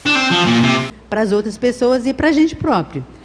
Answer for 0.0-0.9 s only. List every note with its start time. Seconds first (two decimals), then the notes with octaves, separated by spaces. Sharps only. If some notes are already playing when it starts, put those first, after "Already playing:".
0.06 D4
0.15 C4
0.31 F3
0.46 A#2
0.63 C3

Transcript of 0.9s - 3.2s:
para as outras pessoas e para a gente próprio.